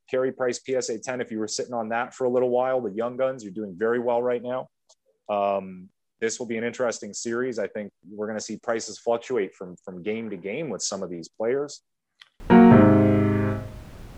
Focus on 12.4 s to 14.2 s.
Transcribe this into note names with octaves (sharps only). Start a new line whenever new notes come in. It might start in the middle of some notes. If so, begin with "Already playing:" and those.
F#3 A#3
G#2 C3